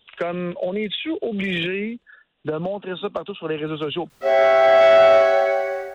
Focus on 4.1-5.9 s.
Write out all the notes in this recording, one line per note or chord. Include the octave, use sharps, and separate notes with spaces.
G4 C#5 E5 F#5